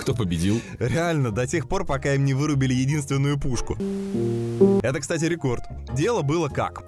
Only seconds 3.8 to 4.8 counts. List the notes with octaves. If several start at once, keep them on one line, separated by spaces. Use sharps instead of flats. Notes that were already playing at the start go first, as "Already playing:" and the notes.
Already playing: G3
A#2
G3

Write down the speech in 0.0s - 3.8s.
Кто победил? Реально, до тех пор, пока им не вырубили единственную пушку.